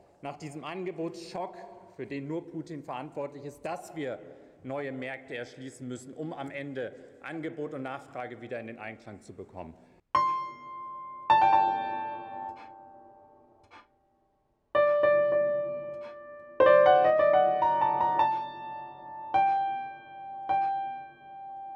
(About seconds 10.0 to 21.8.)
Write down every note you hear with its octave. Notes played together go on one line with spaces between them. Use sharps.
C6
A5
G5
A5
D5
D5
D5
C5
D5
F#5
D#5
D5
F#5
A#5
A5
A#5
A5
G5
G5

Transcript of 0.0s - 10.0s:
nach diesem Angebotsschock, für den nur Putin verantwortlich ist, dass wir neue Märkte erschließen müssen, um am Ende Angebot und Nachfrage wieder in den Einklang zu bekommen.